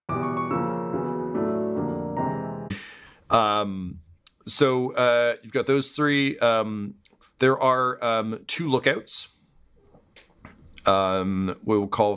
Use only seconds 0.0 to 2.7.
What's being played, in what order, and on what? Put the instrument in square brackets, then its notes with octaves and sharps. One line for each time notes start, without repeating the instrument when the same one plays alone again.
[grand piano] E2 B2 G3 D6
C#6
C#6
C#3 F3 A#3 C#4 E6
E2 C#3 F#3 B3
A2 F#3 A3 D4
F2 D3 G3 A#3 D4
C3 E3 G#3 C4 A#5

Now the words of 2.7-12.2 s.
um, so uh, you've got those three. Um, there are um, two lookouts. Um, we'll call